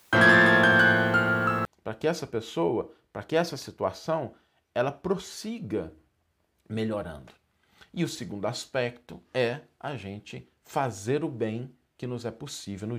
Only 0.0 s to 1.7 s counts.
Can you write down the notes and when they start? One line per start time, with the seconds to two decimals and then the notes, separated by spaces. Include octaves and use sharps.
0.13 A2 F3 A#3 G6
0.21 G#6
0.29 A6
0.46 G#6
0.63 G6
0.79 F#6
1.14 F6
1.47 E6